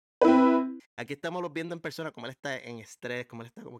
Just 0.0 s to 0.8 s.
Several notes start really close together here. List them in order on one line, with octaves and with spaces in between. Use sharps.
B4 E4 C4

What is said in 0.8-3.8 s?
Aquí estamos los viendo en persona como él está en estrés, como él está como